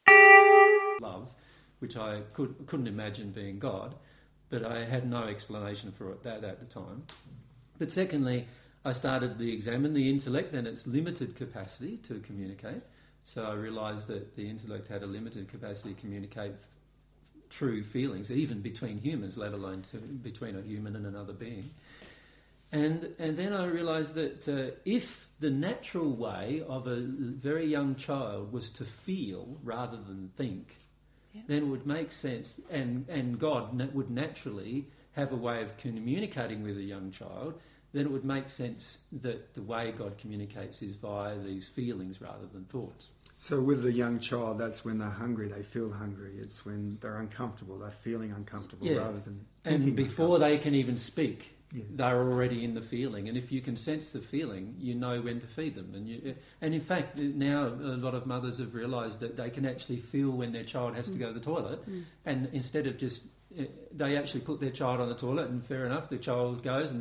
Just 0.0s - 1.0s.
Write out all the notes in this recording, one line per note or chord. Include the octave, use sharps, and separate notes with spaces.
G4 G#4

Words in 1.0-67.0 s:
love, which I could, couldn't imagine being God, but I had no explanation for that at the time. But secondly, I started to examine the intellect and its limited capacity to communicate. So I realised that the intellect had a limited capacity to communicate true feelings, even between humans, let alone to, between a human and another being. And, and then I realised that uh, if the natural way of a very young child was to feel rather than think, Yeah. then it would make sense, and, and God would naturally have a way of communicating with a young child, then it would make sense that the way God communicates is via these feelings rather than thoughts. So with the young child, that's when they're hungry, they feel hungry. It's when they're uncomfortable, they're feeling uncomfortable Yeah. rather than thinking. And before they can even speak, Yeah. they're already in the feeling. And if you can sense the feeling, you know when to feed them. And you, and in fact, now a lot of mothers have realised that they can actually feel when their child has to mm. go to the toilet, mm. and instead of just they actually put their child on the toilet, and fair enough, the child goes, and